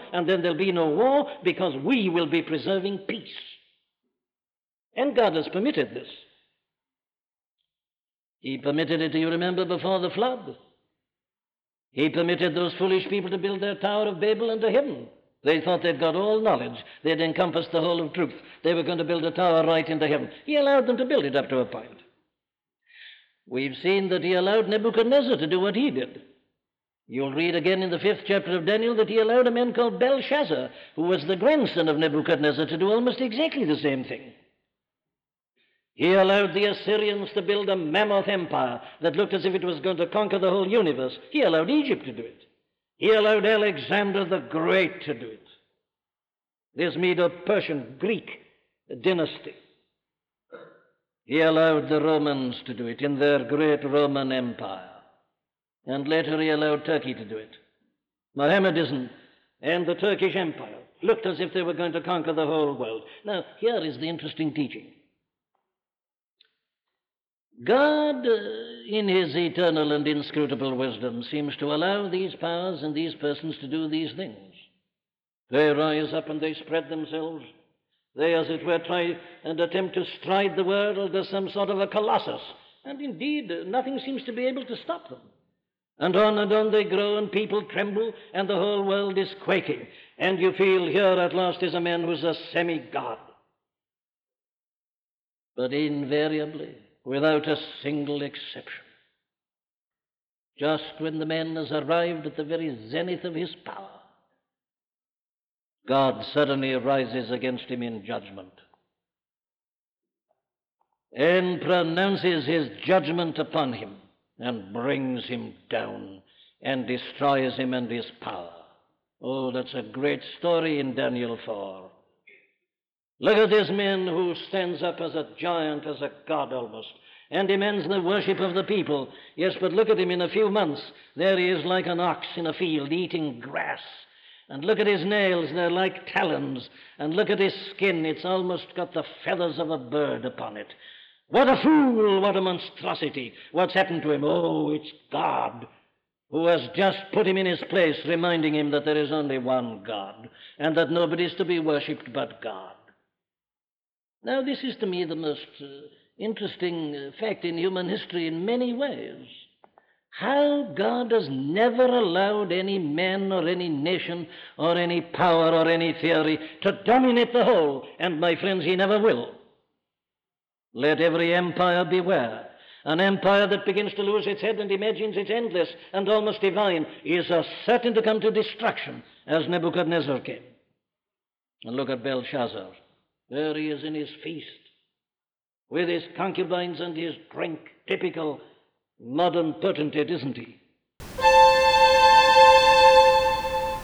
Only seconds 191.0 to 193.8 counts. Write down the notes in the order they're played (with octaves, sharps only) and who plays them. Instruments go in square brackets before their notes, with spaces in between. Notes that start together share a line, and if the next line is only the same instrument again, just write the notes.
[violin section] C5 A5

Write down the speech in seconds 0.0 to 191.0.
and then there'll be no war because we will be preserving peace. And God has permitted this. He permitted it, do you remember, before the flood? He permitted those foolish people to build their Tower of Babel into heaven. They thought they'd got all knowledge. They'd encompassed the whole of truth. They were going to build a tower right into heaven. He allowed them to build it up to a point. We've seen that he allowed Nebuchadnezzar to do what he did. You'll read again in the fifth chapter of Daniel that he allowed a man called Belshazzar, who was the grandson of Nebuchadnezzar, to do almost exactly the same thing. He allowed the Assyrians to build a mammoth empire that looked as if it was going to conquer the whole universe. He allowed Egypt to do it. He allowed Alexander the Great to do it. This Medo Persian Greek dynasty. He allowed the Romans to do it in their great Roman Empire. And later he allowed Turkey to do it. Mohammedanism and the Turkish Empire looked as if they were going to conquer the whole world. Now, here is the interesting teaching. God, uh, in his eternal and inscrutable wisdom, seems to allow these powers and these persons to do these things. They rise up and they spread themselves. They, as it were, try and attempt to stride the world as some sort of a colossus. And indeed, nothing seems to be able to stop them. And on and on they grow, and people tremble, and the whole world is quaking. And you feel here at last is a man who's a semi god. But invariably, without a single exception. Just when the man has arrived at the very zenith of his power, God suddenly rises against him in judgment and pronounces his judgment upon him and brings him down and destroys him and his power. Oh, that's a great story in Daniel 4. Look at this man who stands up as a giant, as a god almost, and demands the worship of the people. Yes, but look at him in a few months. There he is like an ox in a field eating grass. And look at his nails, they're like talons. And look at his skin, it's almost got the feathers of a bird upon it. What a fool, what a monstrosity. What's happened to him? Oh, it's God who has just put him in his place, reminding him that there is only one God, and that nobody is to be worshipped but God. Now, this is to me the most uh, interesting uh, fact in human history in many ways. How God has never allowed any man or any nation or any power or any theory to dominate the whole, and my friends, He never will. Let every empire beware. An empire that begins to lose its head and imagines it's endless and almost divine is as certain to come to destruction as Nebuchadnezzar came. And look at Belshazzar. There he is in his feast, with his concubines and his drink. Typical modern potentate, isn't he?